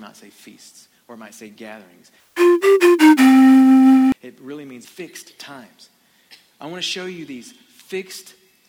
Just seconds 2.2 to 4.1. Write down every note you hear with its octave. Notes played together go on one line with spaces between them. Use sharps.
F4
G4
F4
D#4
C4